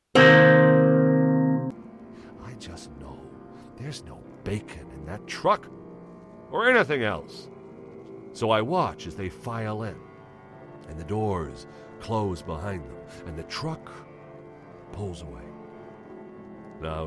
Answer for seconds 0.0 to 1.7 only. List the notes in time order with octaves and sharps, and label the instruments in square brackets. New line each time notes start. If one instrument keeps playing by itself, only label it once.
[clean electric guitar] C3 D#3 A#3 [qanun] C4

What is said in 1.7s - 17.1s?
I just know there's no bacon in that truck or anything else. So I watch as they file in. and the doors close behind them, and the truck pulls away. Now